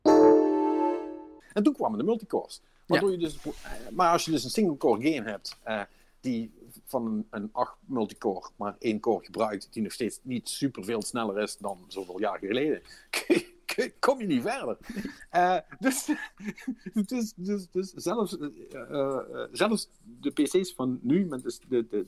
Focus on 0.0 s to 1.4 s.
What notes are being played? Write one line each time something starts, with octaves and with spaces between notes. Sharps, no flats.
D#4 F4 G4 A4 C#5 A5